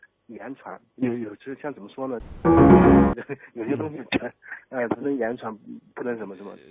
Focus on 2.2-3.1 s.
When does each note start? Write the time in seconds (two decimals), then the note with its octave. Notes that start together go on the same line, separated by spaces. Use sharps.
2.45 E2 E3
2.57 C#2 C#3
2.70 B1 B2
2.84 C#2 C#3